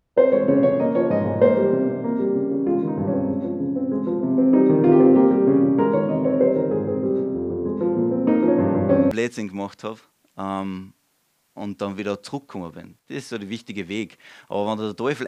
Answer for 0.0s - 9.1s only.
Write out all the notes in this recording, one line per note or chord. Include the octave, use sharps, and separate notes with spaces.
C4 C5
G#3 C#5
C#3 C#5
C#3 C#5
A#3 D#5
F3 C#5
G#2 D#5
G#2
A#3 C5
G3
C3
C3
A#3
G3
C#3
C#3
G#3 F4
D#3
D#4
G2
C#4
C4
G#3
F3
C#3
C4
G#3
F3
C3
C4
G3 D#4
D#3
C3 F4
G4
C4 F4
A#3 G4
G3
C#3
C#3
G#3 A#4
D#3 C#5
C3 D#5
C4 C#5
G3 C5
D#3 A#4
G#2 G#4
C4 G#4
G3
C3
F2
F2
G#3
F3
A#2
C4
A#3 D#4
F3
C#4
G2
G2
C4 C#4